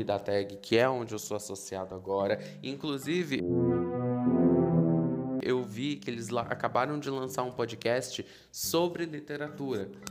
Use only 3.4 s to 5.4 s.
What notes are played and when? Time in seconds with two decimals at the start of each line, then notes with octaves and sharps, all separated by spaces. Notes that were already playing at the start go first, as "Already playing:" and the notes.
Already playing: F2
3.48 B2
3.63 B3
3.79 B3
3.94 B2
4.10 B3
4.25 F2 C3
4.40 E3
4.56 C3
4.72 E2 C3
4.88 C3
5.03 C3
5.19 C3